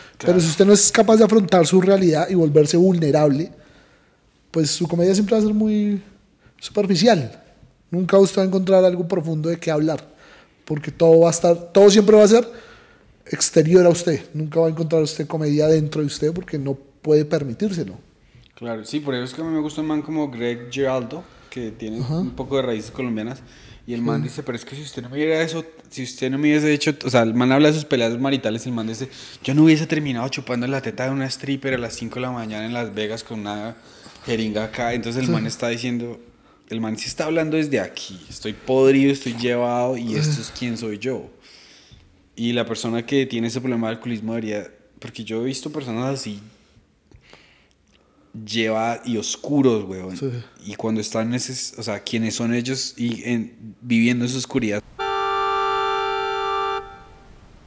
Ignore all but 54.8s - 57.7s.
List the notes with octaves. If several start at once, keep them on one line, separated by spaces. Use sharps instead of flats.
G4 A4 D6 F6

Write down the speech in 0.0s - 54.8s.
Pero si usted no es capaz de afrontar su realidad y volverse vulnerable, pues su comedia siempre va a ser muy superficial. Nunca usted va a encontrar algo profundo de qué hablar, porque todo va a estar, todo siempre va a ser exterior a usted. Nunca va a encontrar usted comedia dentro de usted porque no puede permitírselo. Claro, sí, por eso es que a mí me gusta un man como Greg Giraldo, que tiene un poco de raíces colombianas. Y el man dice, pero es que si usted no me hubiera eso, si usted no me hubiese hecho, o sea, el man habla de sus peleas maritales, el man dice, yo no hubiese terminado chupando la teta de una stripper a las 5 de la mañana en Las Vegas con una jeringa acá. Entonces el man está diciendo, el man sí está hablando desde aquí, estoy podrido, estoy llevado y esto es quién soy yo. Y la persona que tiene ese problema de alcoholismo debería, porque yo he visto personas así lleva y oscuros, weón. Y cuando están en ese, o sea, quienes son ellos y en, viviendo esa oscuridad